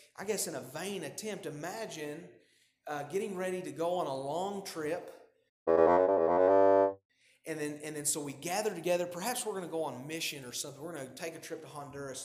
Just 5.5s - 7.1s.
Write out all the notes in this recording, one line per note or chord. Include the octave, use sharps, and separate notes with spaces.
E2
E2
F2
F#2
G2
E2
F2
F#2
G2